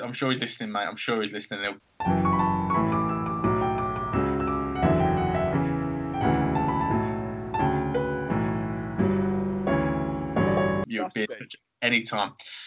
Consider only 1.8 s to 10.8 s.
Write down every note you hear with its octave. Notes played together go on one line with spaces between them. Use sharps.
A5
F#1 F#2 E3 G5
C#6
B5
A5
C#6
A1 A2 E3 B5
D6
E6
D6
B1 A2 F#3 D6
G5
D6
D6
C#2 C#3 F#3 E6
E6
D6
F#5
F#1 E2 D3 F#3 E5
G5
F#5
E5
E2 C#3 E3
G5
E1 D2 C#3 E3 F#5
A5
B5
A5
B1 A2 F#3
A5
D2 C#3 F#3 G5
B4
B1 A2 E3
G1 G2 F#3
D2 C#3 E3 C#5
A1 G2 D3 F#3 C#5
D5
C#5